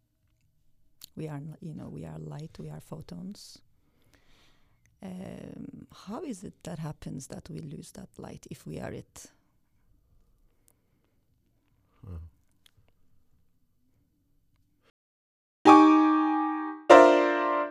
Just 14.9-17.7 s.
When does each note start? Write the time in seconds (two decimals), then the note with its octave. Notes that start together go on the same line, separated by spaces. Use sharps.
15.65 D#4 G4 G#5 C#6 D6
16.90 D4 F4 A#4 C5 D5 E5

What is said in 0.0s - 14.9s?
We are, you know, we are light. We are photons. Um, how is it that happens that we lose that light if we are it? Uh,